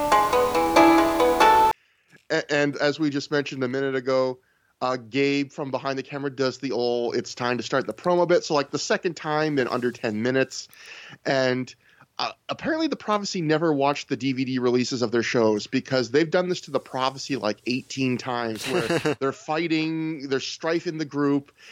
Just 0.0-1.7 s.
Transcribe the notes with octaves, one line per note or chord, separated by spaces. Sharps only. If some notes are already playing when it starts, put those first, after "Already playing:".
Already playing: D4
G#3
B3
E3
D4 E4 G#4
G#3
B3
G#3 F#4 A4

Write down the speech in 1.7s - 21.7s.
and, and as we just mentioned a minute ago, uh, Gabe from behind the camera does the old "it's time to start the promo" bit. So like the second time in under ten minutes, and uh, apparently the Prophecy never watched the DVD releases of their shows because they've done this to the Prophecy like eighteen times, where they're fighting, there's strife in the group,